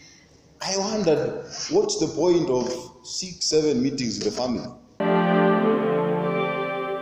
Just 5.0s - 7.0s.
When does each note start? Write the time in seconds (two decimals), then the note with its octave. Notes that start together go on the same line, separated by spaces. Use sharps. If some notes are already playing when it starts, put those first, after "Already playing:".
Already playing: F3 A3 D4 G4 D5
5.56 D3 F3 A3 C4
6.21 C4 G4 D5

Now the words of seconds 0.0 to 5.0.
I wondered, what's the point of six, seven meetings with the family?